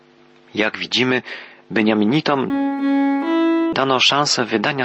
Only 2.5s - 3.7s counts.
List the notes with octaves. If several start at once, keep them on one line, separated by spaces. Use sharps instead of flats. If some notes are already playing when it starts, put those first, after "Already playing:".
Already playing: C#4
C#4
E4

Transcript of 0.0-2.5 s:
Jak widzimy, Beniaminitom